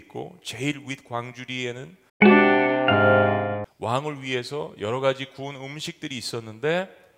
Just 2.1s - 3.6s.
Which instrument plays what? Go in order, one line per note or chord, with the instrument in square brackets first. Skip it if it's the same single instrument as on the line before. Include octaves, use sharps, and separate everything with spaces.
[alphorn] C3 [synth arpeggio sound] G#3 F#4 [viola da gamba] D4 G4 [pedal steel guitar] F#5 A5
[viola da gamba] G#2 [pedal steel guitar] F5 F6